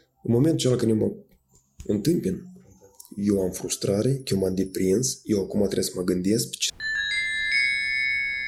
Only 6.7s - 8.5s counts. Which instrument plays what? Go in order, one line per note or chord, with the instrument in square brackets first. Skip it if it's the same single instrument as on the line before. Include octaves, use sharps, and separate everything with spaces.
[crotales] A6
G#6
C7
C#7
C7